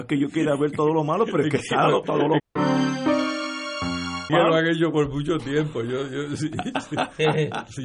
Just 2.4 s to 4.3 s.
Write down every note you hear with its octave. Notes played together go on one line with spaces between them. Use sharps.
D3 F#3 C4 D4 G6
D#4 D5 C#6 F6
F2